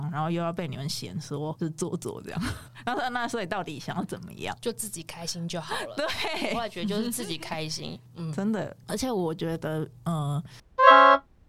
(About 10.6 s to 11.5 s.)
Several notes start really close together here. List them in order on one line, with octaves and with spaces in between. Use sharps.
C5 C#5 E5 C#4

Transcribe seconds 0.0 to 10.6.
然后又要被你们嫌说是做作这样，然后那所以到底想要怎么样？就自己开心就好了。对，我也觉得就是自己开心。嗯，真的。而且我觉得，呃，